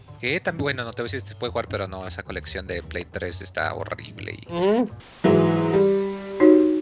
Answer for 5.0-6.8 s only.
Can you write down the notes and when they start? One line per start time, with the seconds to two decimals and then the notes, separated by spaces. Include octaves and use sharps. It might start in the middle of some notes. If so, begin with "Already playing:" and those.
5.24 G#2 E3 F#3
5.73 G3
6.40 D#4 F#4 C#5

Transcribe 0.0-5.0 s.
Que también, bueno, no te voy a decir si se puede jugar, pero no, esa colección de Play 3 está horrible. Y mm.